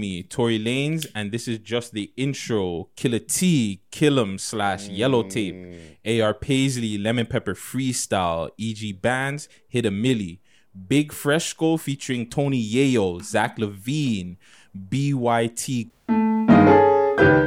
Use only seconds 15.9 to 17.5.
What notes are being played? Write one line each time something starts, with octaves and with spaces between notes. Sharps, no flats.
A3
G2 D#3 G#3 D#4 D#5 F5
C#4 G#4 A4
C#2 D#3 G4 B4 G6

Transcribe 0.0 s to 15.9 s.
Me, Tory Lanez, and this is just the intro. Killer T, Kill'em slash Yellow Tape, AR Paisley, Lemon Pepper Freestyle, EG Bands, Hit a Millie, Big Fresco featuring Tony Yayo, Zach Levine, BYT